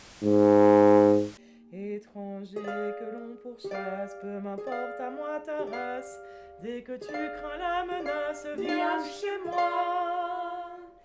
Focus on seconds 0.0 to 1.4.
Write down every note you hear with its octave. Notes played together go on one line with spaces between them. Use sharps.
G#2